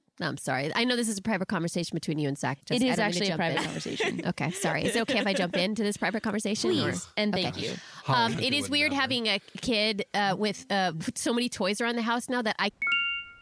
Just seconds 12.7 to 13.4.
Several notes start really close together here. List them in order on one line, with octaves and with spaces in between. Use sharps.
C#7 F6 F7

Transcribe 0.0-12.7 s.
No, I'm sorry. I know this is a private conversation between you and Zach. It is I don't mean to actually a private in. conversation. okay, sorry. Is it okay if I jump into this private conversation? Please, or- and Okay. thank you. Um, it is weird never. having a kid uh, with, uh, so many toys around the house now that I